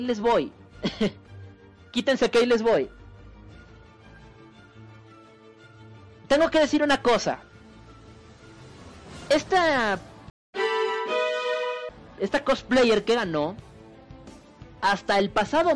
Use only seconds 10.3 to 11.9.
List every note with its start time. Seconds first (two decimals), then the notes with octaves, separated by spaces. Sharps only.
10.54 G4 A4 B5
11.07 B4 D#5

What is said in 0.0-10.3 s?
les voy. quítense que ahí les voy. Tengo que decir una cosa. Esta,